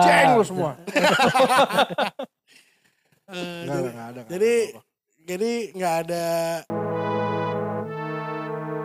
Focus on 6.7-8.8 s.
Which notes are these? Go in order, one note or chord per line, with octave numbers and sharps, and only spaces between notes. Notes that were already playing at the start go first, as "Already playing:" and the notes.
Already playing: A2 E3 G#3
B4
D#3 A3 A4